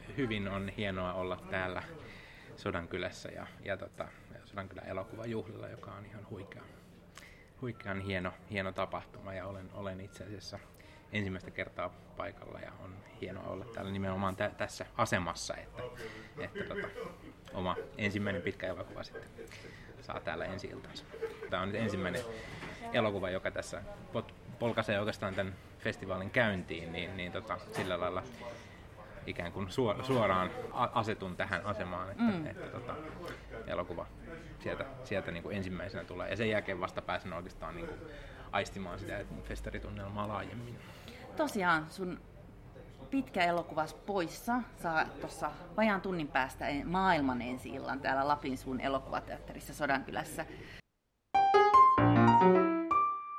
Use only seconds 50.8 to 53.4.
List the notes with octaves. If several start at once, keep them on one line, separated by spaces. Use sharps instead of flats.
G5
G#4
C6
A#1
A#2
A#5
F#3
E4
D6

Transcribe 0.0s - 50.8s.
hyvin on hienoa olla täällä Sodankylässä ja, ja tota, Sodankylän elokuvajuhlilla, joka on ihan huikea, huikean hieno, hieno tapahtuma ja olen, olen itse asiassa ensimmäistä kertaa paikalla ja on hienoa olla täällä nimenomaan tä- tässä asemassa, että, että tota, oma ensimmäinen pitkä elokuva sitten saa täällä ensi iltansa. Tämä on nyt ensimmäinen elokuva, joka tässä polkaisee oikeastaan tämän festivaalin käyntiin, niin, niin tota, sillä lailla ikään kuin suoraan asetun tähän asemaan, että, mm. että tota, elokuva sieltä, sieltä niin kuin ensimmäisenä tulee. Ja sen jälkeen vasta pääsen oikeastaan niin kuin aistimaan sitä festaritunnelmaa laajemmin. Tosiaan sun pitkä elokuvas poissa saa tuossa vajaan tunnin päästä maailman ensi illan täällä Lapinsuun elokuvateatterissa Sodankylässä.